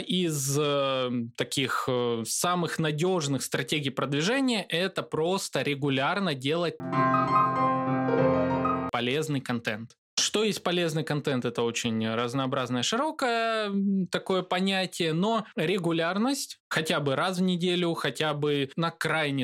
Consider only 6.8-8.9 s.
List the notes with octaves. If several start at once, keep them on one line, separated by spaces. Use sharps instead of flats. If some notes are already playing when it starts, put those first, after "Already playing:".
Already playing: C3 F3
C3 C6
D#6
C3 C6
D#6
C4 C6
C3
A#4
F2 C5
D#5
C3 A#5
D#6